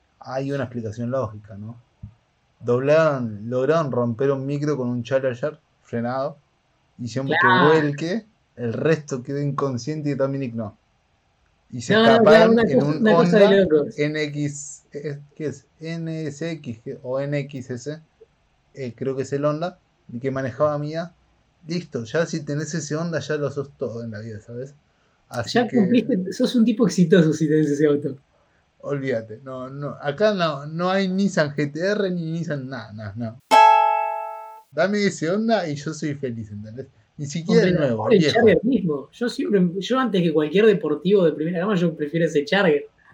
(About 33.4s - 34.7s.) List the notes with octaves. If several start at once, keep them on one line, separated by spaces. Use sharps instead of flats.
A4 E5 G#5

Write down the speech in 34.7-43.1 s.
Dame ese Honda y yo soy feliz, ¿entendés? Ni siquiera el nuevo, el viejo, Charger mismo. Yo siempre, yo antes que cualquier deportivo de primera gama, yo prefiero ese Charger.